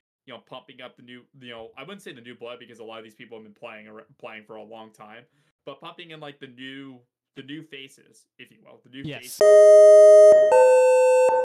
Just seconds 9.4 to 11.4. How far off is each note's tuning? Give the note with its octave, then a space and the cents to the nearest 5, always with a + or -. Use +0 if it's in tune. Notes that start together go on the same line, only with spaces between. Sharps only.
G#4 +0 D#5 +0
C5 -45 A5 +20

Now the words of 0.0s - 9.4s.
you know pumping up the new you know I wouldn't say the new blood because a lot of these people have been playing playing for a long time, but pumping in like the new the new faces, if you will, the new yes.